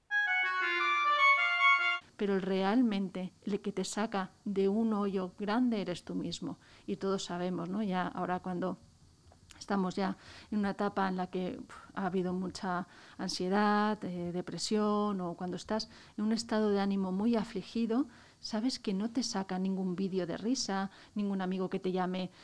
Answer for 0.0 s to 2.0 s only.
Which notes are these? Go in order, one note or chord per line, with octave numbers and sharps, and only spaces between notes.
G#5
F#5
F#4
F4
D6
D5
C#6
F5
C#6
F5